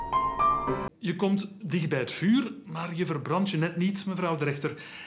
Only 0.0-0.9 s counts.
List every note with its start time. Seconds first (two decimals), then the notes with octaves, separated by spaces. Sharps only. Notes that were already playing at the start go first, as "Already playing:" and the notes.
Already playing: A#5
0.13 C6
0.39 D6
0.67 C3 G3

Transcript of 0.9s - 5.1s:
Je komt dicht bij het vuur, maar je verbrandt je net niet, mevrouw de rechter.